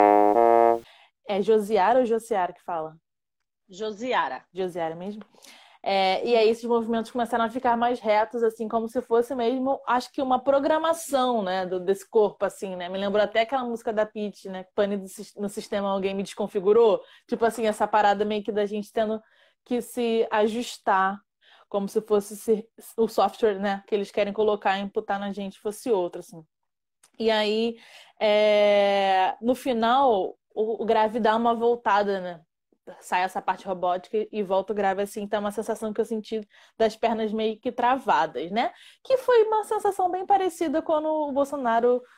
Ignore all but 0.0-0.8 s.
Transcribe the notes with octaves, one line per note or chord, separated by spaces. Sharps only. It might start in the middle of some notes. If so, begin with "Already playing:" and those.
Already playing: G#2
A#2